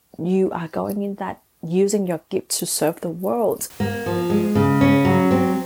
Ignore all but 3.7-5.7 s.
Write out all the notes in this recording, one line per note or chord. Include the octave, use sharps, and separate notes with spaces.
A#3
F3
G#3
C#3
C#4
F#3
C4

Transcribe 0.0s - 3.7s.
you are going in that using your gift to serve the world.